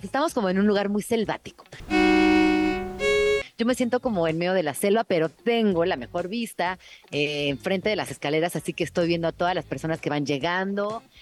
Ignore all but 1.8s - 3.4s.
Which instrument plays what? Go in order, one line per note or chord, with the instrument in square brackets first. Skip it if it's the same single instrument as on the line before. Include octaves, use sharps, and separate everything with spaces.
[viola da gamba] G3 F#4 [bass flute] D#4
[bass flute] G#4 [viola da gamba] C#5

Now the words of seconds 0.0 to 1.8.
Estamos como en un lugar muy selvático.